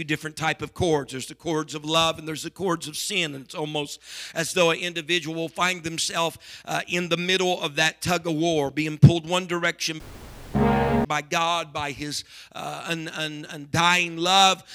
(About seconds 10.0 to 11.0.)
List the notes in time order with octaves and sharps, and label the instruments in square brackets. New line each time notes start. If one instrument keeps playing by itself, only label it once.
[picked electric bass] C#2 [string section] A#2 G#3 A#3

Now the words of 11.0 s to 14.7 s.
by God, by His uh, un, un, undying love,